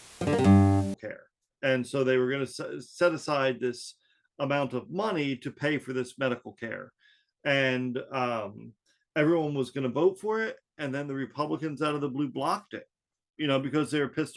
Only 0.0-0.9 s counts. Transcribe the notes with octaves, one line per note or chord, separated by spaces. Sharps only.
F3
D3
A#3
C3
G2